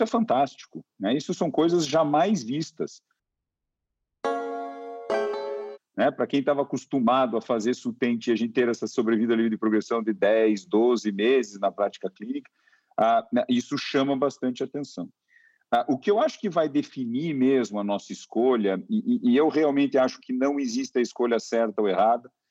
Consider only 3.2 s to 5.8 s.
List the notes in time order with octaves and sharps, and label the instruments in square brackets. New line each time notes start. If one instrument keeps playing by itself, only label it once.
[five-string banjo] C#4 [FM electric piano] A#4 F5
[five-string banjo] A3 E5 G5 [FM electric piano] G#4 C#5
[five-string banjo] A4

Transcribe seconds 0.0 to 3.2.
é fantástico. Né? Isso são coisas jamais vistas.